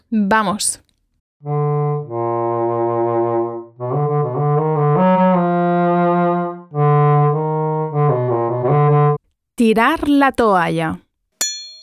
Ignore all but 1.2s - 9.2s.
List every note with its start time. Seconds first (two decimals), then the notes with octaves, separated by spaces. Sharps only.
1.43 D3
2.02 A#2
3.79 B2
3.94 D3
4.07 D3
4.23 B2
4.37 D3
4.57 D#3
4.76 D3
4.96 F#3
5.16 F#3
5.35 F3
6.73 D3
7.32 D#3
7.91 D3
8.11 B2
8.29 A#2
8.49 B2
8.63 B2
8.69 D3
8.89 D3